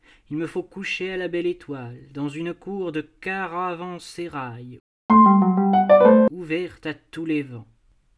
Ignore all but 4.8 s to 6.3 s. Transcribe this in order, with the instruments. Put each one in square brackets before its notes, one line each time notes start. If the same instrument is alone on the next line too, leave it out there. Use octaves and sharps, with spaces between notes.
[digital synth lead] A3 [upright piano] C6
[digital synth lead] G3
F#3
G3
[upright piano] F#5
D5
B4
[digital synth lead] A3 [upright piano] C5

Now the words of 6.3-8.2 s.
ouverte à tous les vents